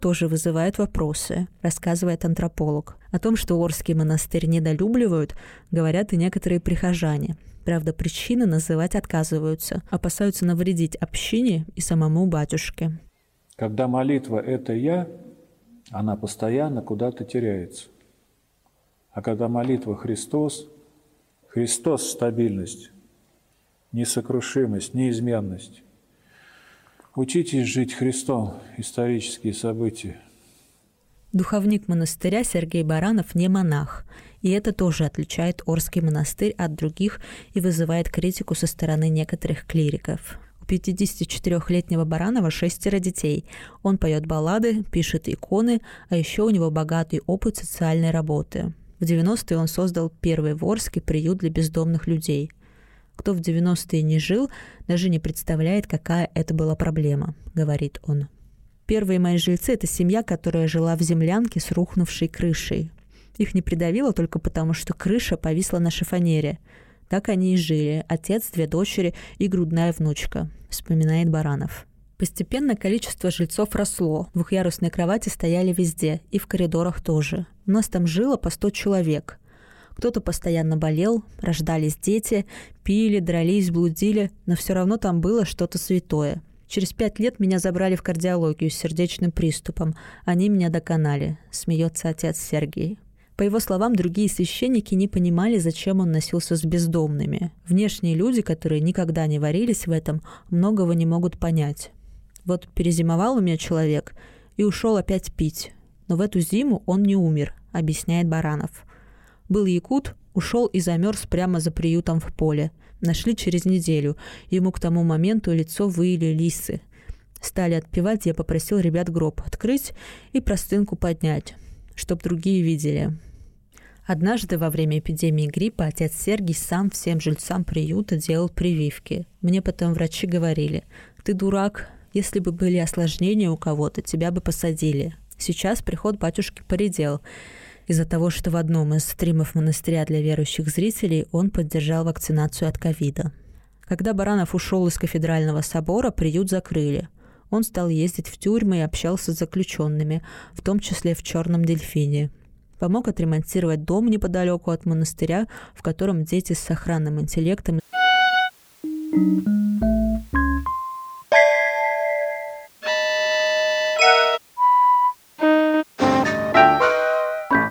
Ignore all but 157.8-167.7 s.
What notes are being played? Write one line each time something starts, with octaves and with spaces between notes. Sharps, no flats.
F#5
D#4
F#3 D4 D#4
G#3
A1 A3 E5
C#2 C#4 C6 G#6
C6
D5 E5 A5 G#6 B6 C7
D#5 A5 B5
A#4 E5 F#5 D#7
B5
D#4
A1 D2 G2 C4
D#5 A6
D2 D4 F4 E5 G5 A#6 F7
B4 D#5 C6 C#6 F6 F#6
A1 C#4 B5 G6 B6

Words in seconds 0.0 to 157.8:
тоже вызывает вопросы, рассказывает антрополог. О том, что Орский монастырь недолюбливают, говорят и некоторые прихожане. Правда, причины называть отказываются, опасаются навредить общине и самому батюшке. Когда молитва– это я, она постоянно куда-то теряется. А когда молитва Христос, Христос– стабильность, несокрушимость, неизменность. Учитесь жить Христом исторические события. Духовник монастыря Сергей Баранов не монах, и это тоже отличает Орский монастырь от других и вызывает критику со стороны некоторых клириков. У 54-летнего Баранова шестеро детей. Он поет баллады, пишет иконы, а еще у него богатый опыт социальной работы. В 90-е он создал первый в Орске приют для бездомных людей– кто в 90-е не жил, даже не представляет, какая это была проблема, говорит он. Первые мои жильцы– это семья, которая жила в землянке с рухнувшей крышей. Их не придавило только потому, что крыша повисла на шифонере. Так они и жили. Отец, две дочери и грудная внучка, вспоминает Баранов. Постепенно количество жильцов росло. Двухъярусные кровати стояли везде, и в коридорах тоже. У нас там жило по 100 человек. Кто-то постоянно болел, рождались дети, пили, дрались, блудили, но все равно там было что-то святое. Через пять лет меня забрали в кардиологию с сердечным приступом. Они меня доконали, смеется отец Сергей. По его словам, другие священники не понимали, зачем он носился с бездомными. Внешние люди, которые никогда не варились в этом, многого не могут понять. Вот перезимовал у меня человек и ушел опять пить. Но в эту зиму он не умер, объясняет Баранов. Был якут, ушел и замерз прямо за приютом в поле. Нашли через неделю. Ему к тому моменту лицо выили лисы. Стали отпевать, я попросил ребят гроб открыть и простынку поднять, чтоб другие видели. Однажды во время эпидемии гриппа отец Сергий сам всем жильцам приюта делал прививки. Мне потом врачи говорили, ты дурак, если бы были осложнения у кого-то, тебя бы посадили. Сейчас приход батюшки поредел из-за того, что в одном из стримов монастыря для верующих зрителей он поддержал вакцинацию от ковида. Когда Баранов ушел из кафедрального собора, приют закрыли. Он стал ездить в тюрьмы и общался с заключенными, в том числе в «Черном дельфине», помог отремонтировать дом неподалеку от монастыря, в котором дети с сохранным интеллектом